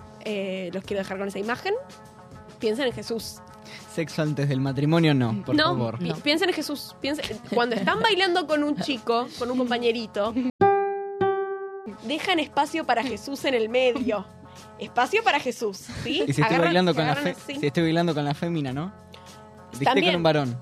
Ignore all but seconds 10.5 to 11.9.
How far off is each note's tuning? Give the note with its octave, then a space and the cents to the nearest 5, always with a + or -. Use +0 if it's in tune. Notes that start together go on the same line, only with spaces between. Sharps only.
G4 +25
G4 -15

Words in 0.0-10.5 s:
eh, los quiero dejar con esa imagen. Piensen en Jesús. Sexo antes del matrimonio, no, por no, favor. pi- piensen en Jesús. Piensen, cuando están bailando con un chico, con un compañerito,